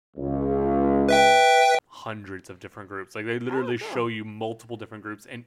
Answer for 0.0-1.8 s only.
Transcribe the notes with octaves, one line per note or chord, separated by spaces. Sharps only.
C#2
B4 E5 G5